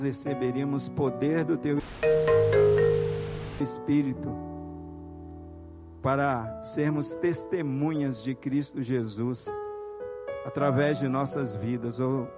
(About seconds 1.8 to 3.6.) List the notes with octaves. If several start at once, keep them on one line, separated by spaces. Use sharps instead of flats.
D#3 A#4 D#5
G#2 A#4 D#5
D#3 G#4 C5
D#3 A#4